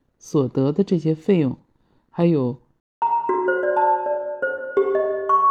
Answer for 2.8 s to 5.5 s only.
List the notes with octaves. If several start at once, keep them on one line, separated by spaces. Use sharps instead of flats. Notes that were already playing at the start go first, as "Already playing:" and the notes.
A#5
F#4
C5
D5
A5
D5
C5
G4
D#5
C#6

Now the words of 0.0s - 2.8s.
所得的这些费用，还有